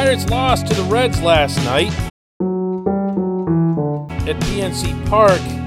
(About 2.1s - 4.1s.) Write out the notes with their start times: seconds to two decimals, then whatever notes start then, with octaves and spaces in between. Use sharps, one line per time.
2.40 F#3
2.86 G3
3.17 F#3
3.47 E3
3.77 D3